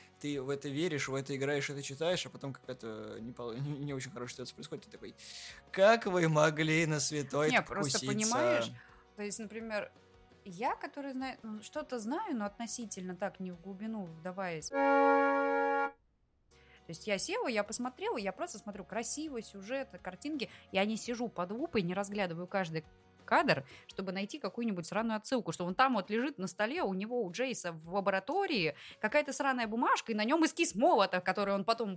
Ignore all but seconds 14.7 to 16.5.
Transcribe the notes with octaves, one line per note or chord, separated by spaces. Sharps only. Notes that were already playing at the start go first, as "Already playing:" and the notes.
C#4 A#4 C#5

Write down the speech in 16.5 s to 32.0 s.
То есть я села, я посмотрела, я просто смотрю красиво, сюжет, картинки. Я не сижу под лупой, не разглядываю каждый кадр, чтобы найти какую-нибудь сраную отсылку, что он там вот лежит на столе, у него, у Джейса в лаборатории какая-то сраная бумажка, и на нем эскиз молота, который он потом